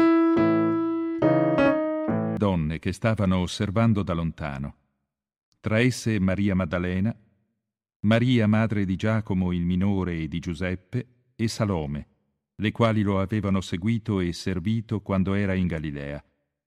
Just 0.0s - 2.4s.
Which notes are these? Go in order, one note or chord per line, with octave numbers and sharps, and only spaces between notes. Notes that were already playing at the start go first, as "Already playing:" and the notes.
Already playing: E4
A2 E3 E4
C#3 E3 D#4
C#4
D#4
A2 E3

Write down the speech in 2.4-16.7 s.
donne che stavano osservando da lontano, tra esse Maria Maddalena, Maria madre di Giacomo il minore e di Giuseppe, e Salome, le quali lo avevano seguito e servito quando era in Galilea,